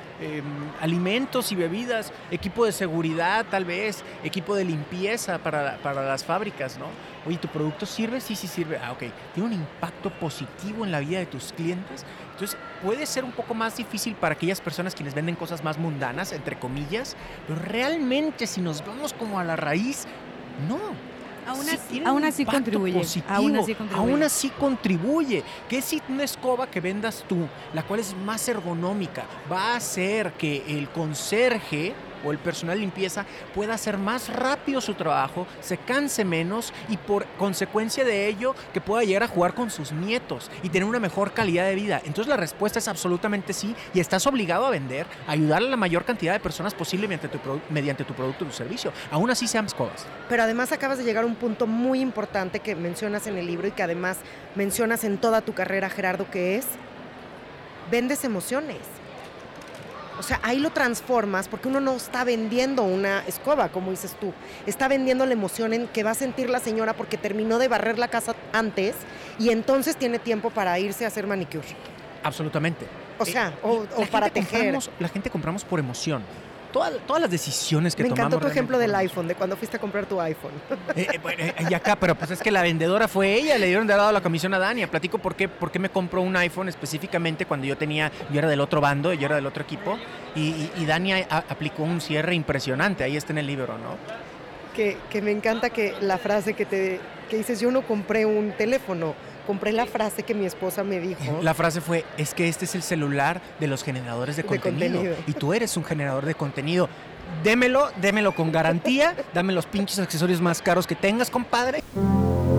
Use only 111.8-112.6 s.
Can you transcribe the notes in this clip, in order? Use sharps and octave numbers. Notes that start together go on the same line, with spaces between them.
F1 F2 C3 G3